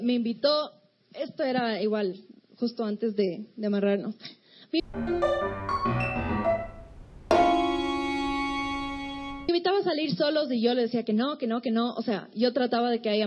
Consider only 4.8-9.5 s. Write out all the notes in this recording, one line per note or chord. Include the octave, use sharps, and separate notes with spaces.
D#2
F4
D5
G2
C#6
B1
E7
E2
G#2
E5
C#4 E4 F4 C#5 F5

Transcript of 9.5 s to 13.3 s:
invitaba a salir solos y yo le decía que no, que no, que no. O sea, yo trataba de que haya